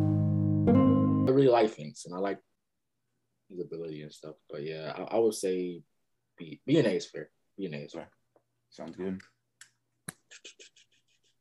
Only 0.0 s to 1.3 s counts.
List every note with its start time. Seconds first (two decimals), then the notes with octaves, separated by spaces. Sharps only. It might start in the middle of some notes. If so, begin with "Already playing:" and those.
Already playing: G#2 D#3
0.67 A#3
0.74 C4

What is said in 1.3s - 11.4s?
really like Finks, and I like his ability and stuff. But yeah, I, I would say B. B and A is fair. B and A is fair. Sounds good.